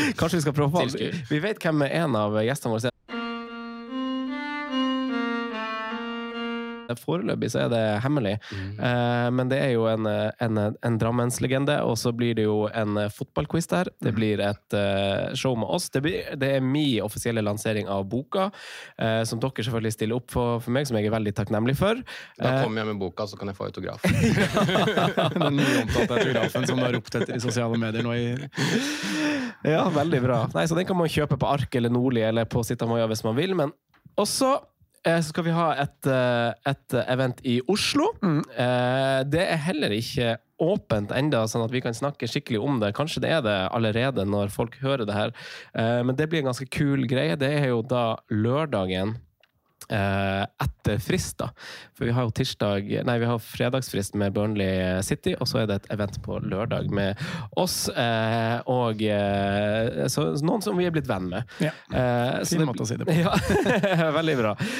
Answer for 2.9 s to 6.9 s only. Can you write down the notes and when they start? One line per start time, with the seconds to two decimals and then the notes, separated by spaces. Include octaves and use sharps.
3.08 A#3
3.48 A#3
3.89 C4
4.28 D4
4.70 C4
5.10 A#3
5.51 A3
5.91 A#3
6.32 A#3